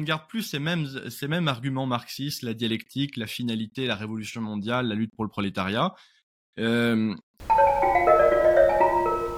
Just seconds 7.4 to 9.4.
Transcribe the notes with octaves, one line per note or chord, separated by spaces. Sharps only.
A5
C#5
G#5
F4 G5
F5
A#4 D#5
D5
F4 D5
D#5
C#5 E5
G#5
F4 A#5
A#4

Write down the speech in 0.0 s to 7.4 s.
ne garde plus ces mêmes, ces mêmes arguments marxistes, la dialectique, la finalité, la révolution mondiale, la lutte pour le prolétariat. Euh,